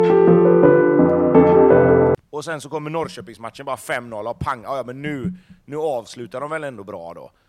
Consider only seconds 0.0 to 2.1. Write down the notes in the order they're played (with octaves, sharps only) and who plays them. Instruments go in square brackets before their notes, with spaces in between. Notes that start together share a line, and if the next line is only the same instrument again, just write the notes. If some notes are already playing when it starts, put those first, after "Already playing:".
Already playing: [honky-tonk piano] F3 [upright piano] A4
[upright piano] G4
[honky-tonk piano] F3 [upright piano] A4
[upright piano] B4
[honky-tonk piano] D3 [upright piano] B4
[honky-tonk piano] F2
[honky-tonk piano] F2 [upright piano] A4
[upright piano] G4
[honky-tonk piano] F1 [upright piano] B4
[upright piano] A4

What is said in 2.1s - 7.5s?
och sen så kommer Norrköpingsmatchen bara 5-0 och pang, ah, ja men nu, nu avslutar de väl ändå bra då.